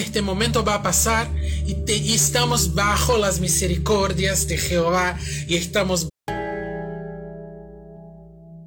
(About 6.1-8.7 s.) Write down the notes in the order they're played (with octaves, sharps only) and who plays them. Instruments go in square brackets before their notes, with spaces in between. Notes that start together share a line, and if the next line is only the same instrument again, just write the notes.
[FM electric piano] A1 E3 E5 [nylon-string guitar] G3 [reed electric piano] G#4 G#5 G#6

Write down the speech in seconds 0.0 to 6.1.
este momento va a pasar y, y, estamos bajo las misericordias de Jehová y estamos